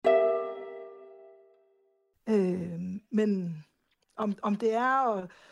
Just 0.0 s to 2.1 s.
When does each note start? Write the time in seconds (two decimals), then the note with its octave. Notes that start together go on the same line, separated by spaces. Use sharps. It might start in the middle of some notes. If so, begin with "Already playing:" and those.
0.04 G4 A#4 E5